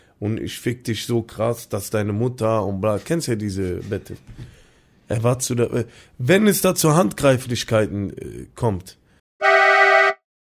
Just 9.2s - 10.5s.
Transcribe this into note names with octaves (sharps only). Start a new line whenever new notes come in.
G4 D#5 E5 F#5